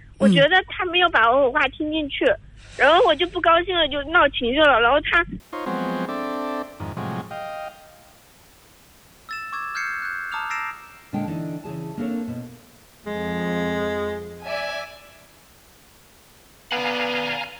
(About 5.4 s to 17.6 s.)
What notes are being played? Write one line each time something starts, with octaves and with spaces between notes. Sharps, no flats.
D#4 F4 C5 C#5
F3 F#3 G#3 B3 C4 C5
C4 D4 A4 D5 E5
F2 G#2 D#3
A2 C3 F3 F#3 G#3
D#5 F5 G5
E6 A6 E7
C#6 D6 E6 G#6
F6 G6 G#6 C7 C#7
F#6 G6
A5 A#5 D6 D#6 F6 F7
E6 A6 A#6 C7 D7 E7
A#2 D3 G#3 D4 G5 A5
D3 E3 D4 D#4
C#3 E3 G#4 A5
A#3 C4 D4 A4 A#4 C#5
B2
F2 G#3
D5 E5 G#5
B3 D5 F5 F#5 G#5 A#5